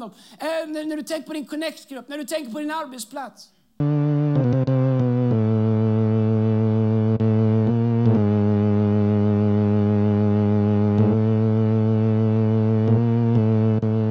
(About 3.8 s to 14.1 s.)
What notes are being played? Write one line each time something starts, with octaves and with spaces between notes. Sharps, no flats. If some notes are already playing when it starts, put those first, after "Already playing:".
Already playing: D3
C3
B2
C3
C3
B2
A2
A2
A#2
A2
G#2
A2
A#2
A2
A2